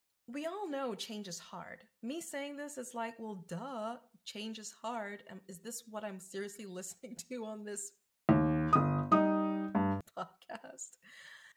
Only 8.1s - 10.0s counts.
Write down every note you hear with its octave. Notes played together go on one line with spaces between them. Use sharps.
D#2
G1 D#6
G3 D#4 D#6
G2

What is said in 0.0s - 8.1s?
we all know change is hard. Me saying this is like, well, duh, change is hard. Um, is this what I'm seriously listening to on this